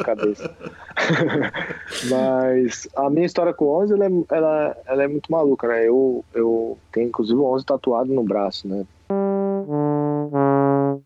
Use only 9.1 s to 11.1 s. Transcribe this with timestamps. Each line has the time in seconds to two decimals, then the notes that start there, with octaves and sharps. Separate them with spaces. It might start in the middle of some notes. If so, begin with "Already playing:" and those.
Already playing: G3
9.66 D3
10.32 C#3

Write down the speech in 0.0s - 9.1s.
cabeça. mas a minha história com o 11 ela é, ela, ela é muito maluca, né? Eu, eu tenho inclusive o 11 tatuado no braço, né?